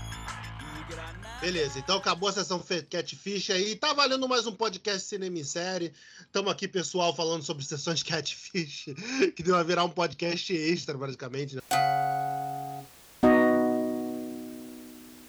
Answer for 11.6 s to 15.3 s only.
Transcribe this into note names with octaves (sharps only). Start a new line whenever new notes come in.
C#3 F#5
B3 D#4 F#4 D#5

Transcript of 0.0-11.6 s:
e granadas. Beleza, então acabou a sessão Catfish aí. Tá valendo mais um podcast Cinema em Série. Estamos aqui, pessoal, falando sobre sessões Catfish, que deu a virar um podcast extra, basicamente, né?